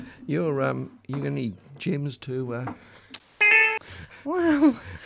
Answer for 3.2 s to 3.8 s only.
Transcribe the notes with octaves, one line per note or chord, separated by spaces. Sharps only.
G#4
A4